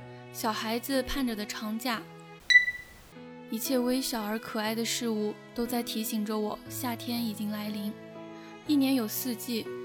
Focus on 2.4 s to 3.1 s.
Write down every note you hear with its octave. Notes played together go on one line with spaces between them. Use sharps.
B6